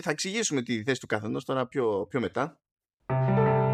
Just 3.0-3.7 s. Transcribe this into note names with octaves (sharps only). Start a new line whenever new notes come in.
C3
G3
A4
C3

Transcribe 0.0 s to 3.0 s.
θα εξηγήσουμε τη θέση του καθενός τώρα πιο, πιο μετά